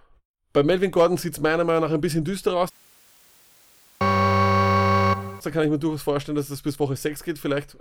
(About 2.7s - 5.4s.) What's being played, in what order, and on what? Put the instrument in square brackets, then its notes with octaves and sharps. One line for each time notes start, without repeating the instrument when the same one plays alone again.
[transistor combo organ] G2 C#5